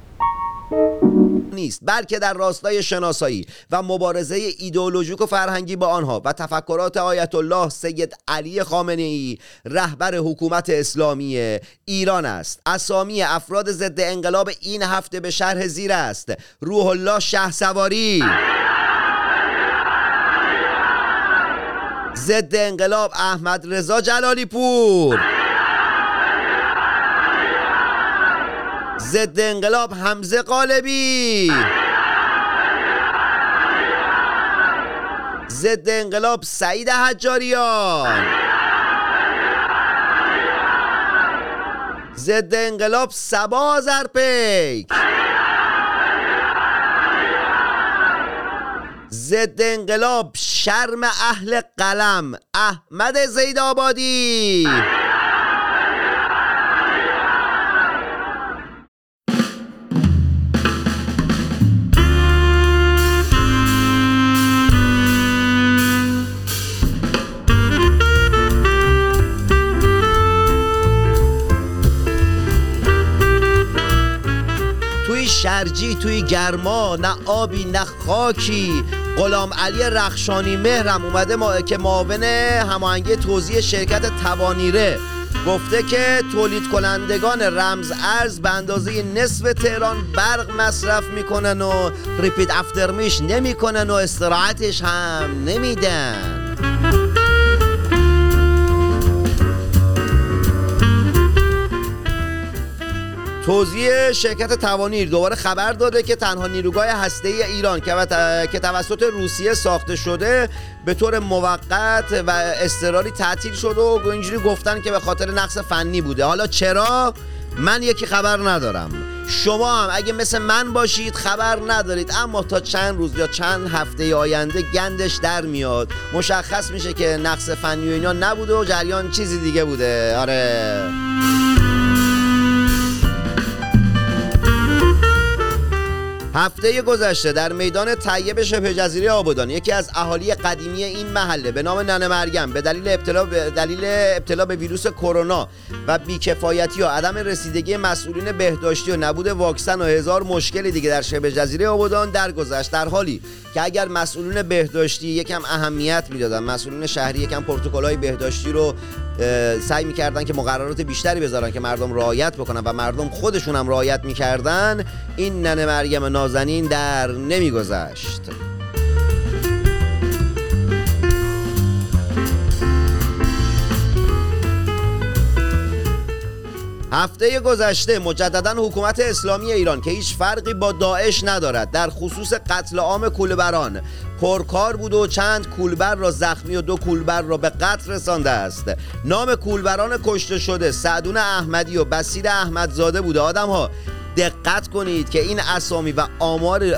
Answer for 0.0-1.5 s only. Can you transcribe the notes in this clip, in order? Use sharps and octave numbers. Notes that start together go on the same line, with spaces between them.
A#5 C#6
D#4 A4 D#5
G3 A#3 D4 D#4 F#4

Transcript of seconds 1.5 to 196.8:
نیست بلکه در راستای شناسایی و مبارزه ایدئولوژیک و فرهنگی با آنها و تفکرات آیت الله سید علی خامنه ای رهبر حکومت اسلامی ایران است. اسامی افراد ضد انقلاب این هفته به شرح زیر است. روح الله شه سواری. ضد انقلاب احمد رضا جلالی پور ضد انقلاب حمزه قالبی. ضد انقلاب سعید حجاریان. ضد انقلاب سبا زرپیک ضد انقلاب شرم اهل قلم احمد زید توی گرما نه آبی نه خاکی. غلام علی رخشانی مهرم اومده ما... که معاون هماهنگی توزیع شرکت توانیره. گفته که تولید کنندگان رمز ارز به اندازه نصف تهران برق مصرف می‌کنن و ریپیت افترمیش نمی‌کنن و استراحتش هم نمیدن. توزیع شرکت توانیر دوباره خبر داده که تنها نیروگاه هسته ای ایران که توسط روسیه ساخته شده به طور موقت و استرالی تعطیل شده و اینجوری گفتن که به خاطر نقص فنی بوده. حالا چرا؟ من یکی خبر ندارم. شما هم اگه مثل من باشید خبر ندارید اما تا چند روز یا چند هفته آینده گندش در میاد. مشخص میشه که نقص فنی و اینا نبوده و جریان چیزی دیگه بوده. آره. هفته گذشته در میدان طیب شبه جزیره آبادان یکی از اهالی قدیمی این محله به نام ننه مریم به دلیل ابتلا به دلیل ابتلا به ویروس کرونا و بیکفایتی و عدم رسیدگی مسئولین بهداشتی و نبود واکسن و هزار مشکل دیگه در شبه جزیره آبادان درگذشت. در حالی که اگر مسئولین بهداشتی یکم اهمیت می‌دادن مسئولین شهری یکم پروتکل‌های بهداشتی رو سعی می‌کردن که مقررات بیشتری بذارن که مردم رعایت بکنن و مردم خودشون هم رعایت می‌کردن این ننه مریم نازنین در نمیگذشت. هفته گذشته مجددا حکومت اسلامی ایران که هیچ فرقی با داعش ندارد در خصوص قتل عام کولبران پرکار بود و چند کولبر را زخمی و دو کولبر را به قتل رسانده است. نام کولبران کشته شده سعدون احمدی و بسیر احمدزاده بوده. آدم ها دقت کنید که این اسامی و آمار